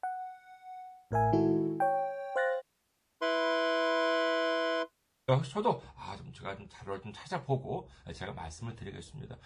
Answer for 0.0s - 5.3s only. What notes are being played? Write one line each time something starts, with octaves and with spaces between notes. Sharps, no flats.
F#5
A1 A2 A#4 E5 G#5
D#3 G#3 E4 F#4 A4
C#5 G5
C5 F5 F#6 A6 A#6
E4 B4 C6